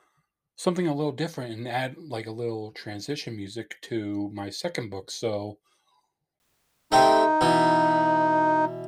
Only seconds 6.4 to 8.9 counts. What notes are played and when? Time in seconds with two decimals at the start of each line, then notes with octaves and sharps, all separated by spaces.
6.92 A3 C4 D#4 G4
7.41 B2 E3